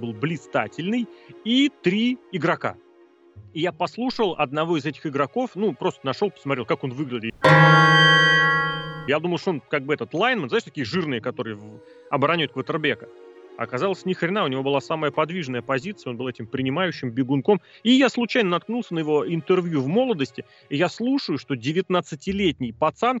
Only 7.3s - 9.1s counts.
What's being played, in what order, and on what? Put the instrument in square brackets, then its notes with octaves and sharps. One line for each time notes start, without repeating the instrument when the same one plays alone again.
[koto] D#3 E3 [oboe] C#4 [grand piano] C5 [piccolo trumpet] G6